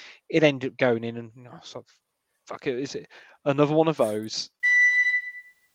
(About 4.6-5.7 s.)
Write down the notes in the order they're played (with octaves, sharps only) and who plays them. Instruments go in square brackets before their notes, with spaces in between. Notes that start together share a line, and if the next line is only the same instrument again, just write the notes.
[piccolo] B6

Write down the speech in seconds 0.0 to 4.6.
it ended up going in, and you know, so fuck it, is it another one of those?